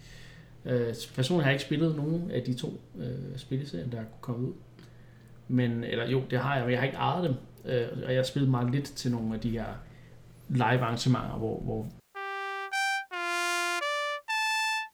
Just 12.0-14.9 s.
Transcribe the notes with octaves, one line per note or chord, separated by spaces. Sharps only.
G4
G5
F4
D5
A5